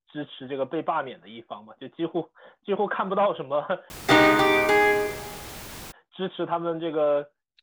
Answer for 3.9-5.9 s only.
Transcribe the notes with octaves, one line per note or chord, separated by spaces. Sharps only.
B2 G#3 B3 D#4 G4
G4
G#4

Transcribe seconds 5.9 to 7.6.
支持他们这个